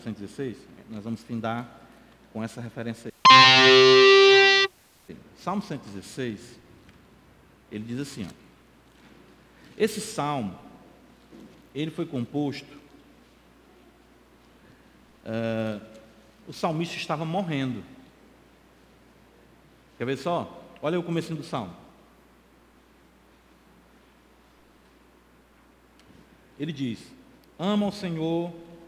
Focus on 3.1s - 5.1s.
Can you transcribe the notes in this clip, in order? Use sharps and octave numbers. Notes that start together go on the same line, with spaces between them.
G4 C6